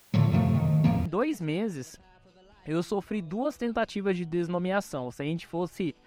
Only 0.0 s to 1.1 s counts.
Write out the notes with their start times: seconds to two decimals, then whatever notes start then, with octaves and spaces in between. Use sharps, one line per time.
0.14 A2 D3 F3 F#3
0.32 F#2 C3 F3 A3
0.55 D#3
0.84 A1 E2 F3 A#3